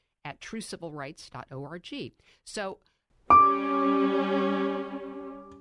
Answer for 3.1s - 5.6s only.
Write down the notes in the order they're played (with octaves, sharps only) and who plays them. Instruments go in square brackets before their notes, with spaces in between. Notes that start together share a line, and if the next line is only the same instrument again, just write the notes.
[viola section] G3 C#4 [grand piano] D6